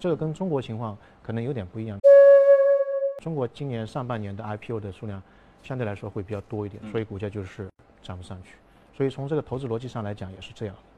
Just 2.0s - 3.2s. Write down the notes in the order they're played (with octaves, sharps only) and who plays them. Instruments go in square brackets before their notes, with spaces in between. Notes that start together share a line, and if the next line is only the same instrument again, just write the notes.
[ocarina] C#5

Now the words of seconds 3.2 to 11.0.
中国今年上半年的 IPO 的数量 相对来说会比较多一点，所以股价就是涨不上去。所以从这个投资逻辑上来讲也是这样。